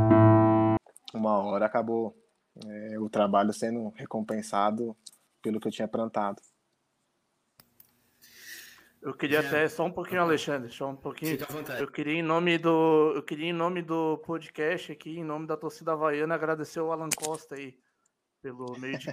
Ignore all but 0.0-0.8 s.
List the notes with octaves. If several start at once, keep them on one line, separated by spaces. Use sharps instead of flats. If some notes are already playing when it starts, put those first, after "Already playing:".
Already playing: A2
A2